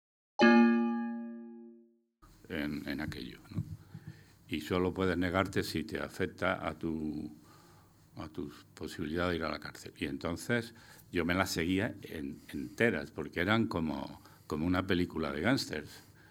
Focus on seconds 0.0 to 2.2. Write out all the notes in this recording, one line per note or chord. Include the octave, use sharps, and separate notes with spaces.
A#3 F4 D5 G#5